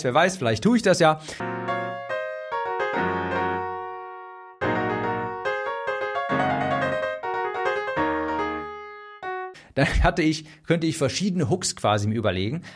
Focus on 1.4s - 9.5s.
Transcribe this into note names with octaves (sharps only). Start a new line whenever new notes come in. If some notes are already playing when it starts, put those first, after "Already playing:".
Already playing: A#2 F#3 C4 F4
C#5 F5
C5 D#5
A#4 C#5
F#4 A#4
G#4 C5
F#2 F3 G#3 C#4 F#4 A#4
C5
F#4 A#4
A#1 G#2 F#3 A#3 D#4 G#4 C5
F#4 A#4
G#4
F#4 A#4
G#4 C5
A#4 C#5
G#4 C5
G#4 C5
C#5 F5
F#1 F2 D#3 G#3 D#4 C#5 F5
D#5 F#5
F5 G#5
D#5 F#5
C#5 F5
C5 D#5
C5 D#5
C5 D#5
F#4 A#4
F#4 A#4
G#4
F#4 A#4
G#4 C5
G#4
C5
D#2 D#3 A#3 D#4 A#4 C#5
A#4
G#4
F#4